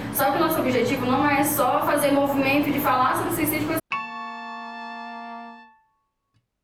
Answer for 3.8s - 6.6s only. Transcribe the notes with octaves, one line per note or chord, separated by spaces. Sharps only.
A#3 A5 C#6 E7